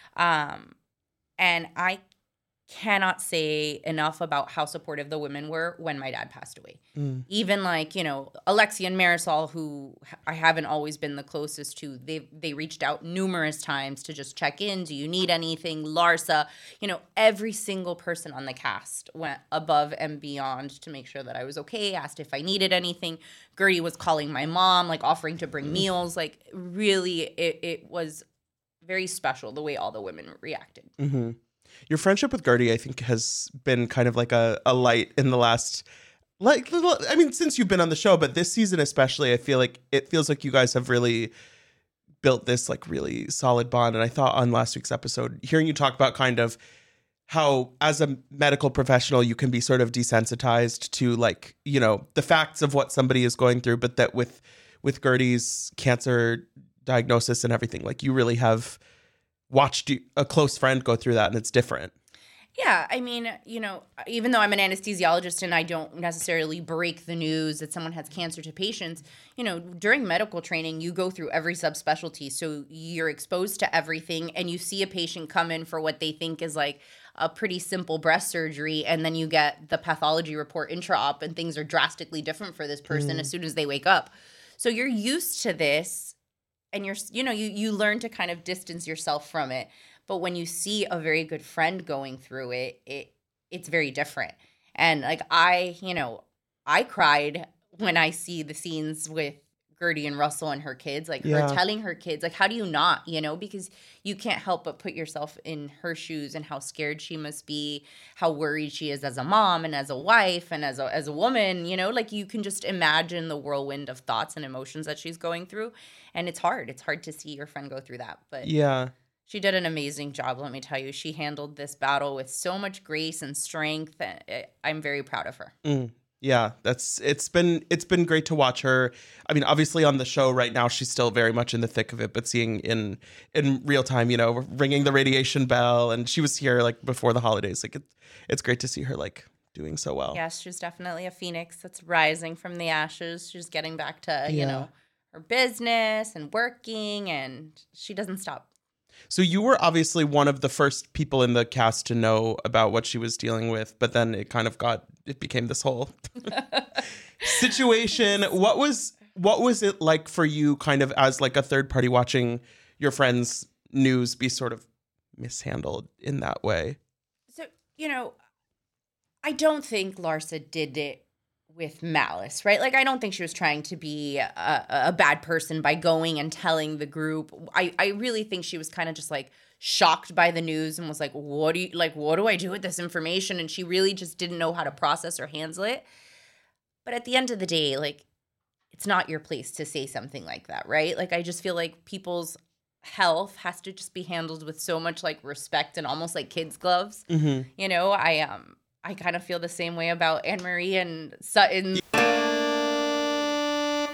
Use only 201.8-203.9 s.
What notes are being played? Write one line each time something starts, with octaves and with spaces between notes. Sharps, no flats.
A3 A#3 D4